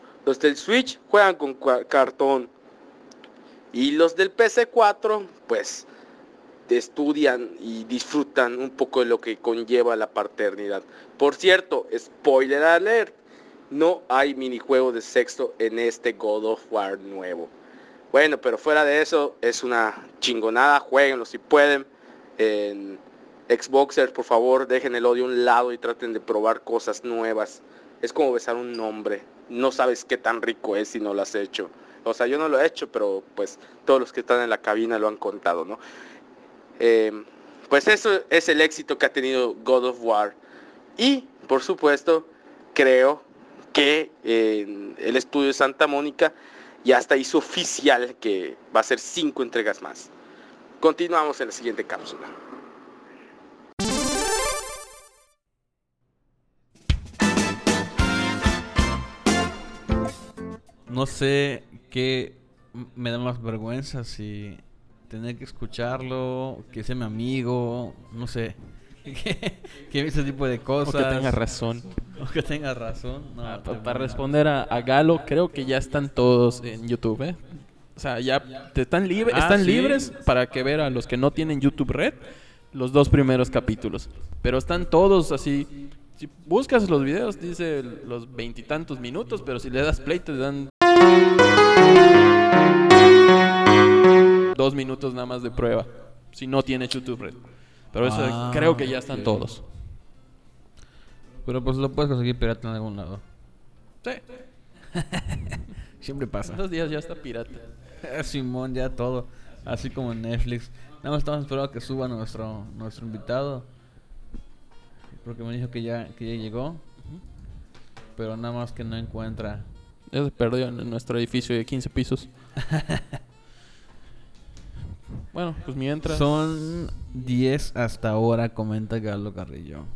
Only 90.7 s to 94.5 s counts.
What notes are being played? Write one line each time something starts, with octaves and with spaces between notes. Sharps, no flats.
F4
F4
F#3 F#4
G#2 B4
G#4
D#3 F#3 F#4
F4
G#2
D#3 F#3
G#2 F#4
F#3
G#2
F#3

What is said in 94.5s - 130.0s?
dos minutos nada más de prueba. Si no tienes YouTube Red. Pero eso ah, creo que ya están todos. Pero pues lo puedes conseguir pirata en algún lado. Sí. Siempre pasa. Estos días ya está pirata. Simón, ya todo. Así como en Netflix. Nada más estamos esperando a que suba nuestro nuestro invitado. Porque me dijo que ya, que ya llegó. Pero nada más que no encuentra. Ya se perdió en nuestro edificio de 15 pisos. Bueno, pues mientras. Son 10 hasta ahora, comenta Galo Carrillo.